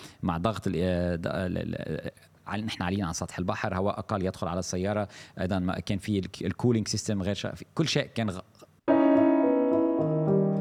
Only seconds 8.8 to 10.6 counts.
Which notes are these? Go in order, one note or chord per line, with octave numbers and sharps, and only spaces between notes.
C#4 D#4 E4
E4
B3
E4
D#3
G3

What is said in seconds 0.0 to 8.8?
مع ضغط نحن عاليين على سطح البحر هواء أقل يدخل على السيارة. أيضا كان في ال cooling system غير شا... كل شيء كان